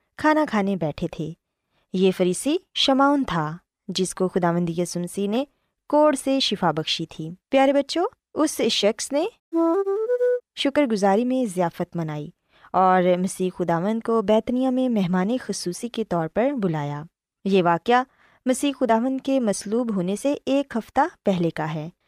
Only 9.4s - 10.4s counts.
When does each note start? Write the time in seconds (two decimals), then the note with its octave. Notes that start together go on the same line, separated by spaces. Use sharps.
9.53 E4
9.74 G4
9.85 G4
9.96 A4
10.07 B4
10.19 B4